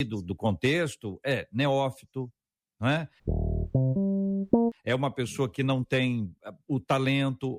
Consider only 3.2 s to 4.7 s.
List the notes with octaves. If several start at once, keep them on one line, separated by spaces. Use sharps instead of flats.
D#1
C3
G3
A#3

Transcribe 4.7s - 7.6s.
É uma pessoa que não tem o talento